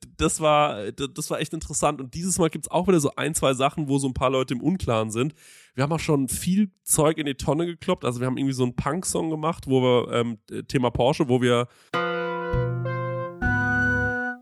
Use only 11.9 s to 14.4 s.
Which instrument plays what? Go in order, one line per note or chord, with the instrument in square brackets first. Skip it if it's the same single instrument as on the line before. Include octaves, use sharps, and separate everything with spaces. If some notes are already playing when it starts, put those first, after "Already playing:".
[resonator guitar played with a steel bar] F3 [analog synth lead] B4
[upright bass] B2
[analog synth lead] C5
[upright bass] D2 G#2 [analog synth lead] B3 [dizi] F#6